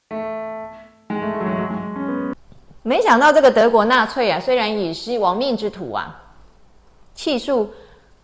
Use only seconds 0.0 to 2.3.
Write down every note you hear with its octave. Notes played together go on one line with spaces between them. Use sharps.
A3
G#3
A3
A3
F#3
G#3
F#3
G#3
C#4
B3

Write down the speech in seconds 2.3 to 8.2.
没想到这个德国纳粹啊，虽然也是亡命之徒啊，气数。